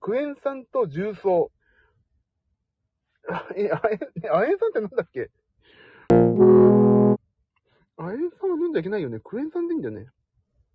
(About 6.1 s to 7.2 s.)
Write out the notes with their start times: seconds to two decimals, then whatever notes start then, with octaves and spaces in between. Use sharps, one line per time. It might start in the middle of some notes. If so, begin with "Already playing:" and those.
Already playing: A#2 F3
6.35 B2 G#3 F#4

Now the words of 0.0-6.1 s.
クエン酸と重曹。え、亜鉛、亜鉛酸ってなんだっけ？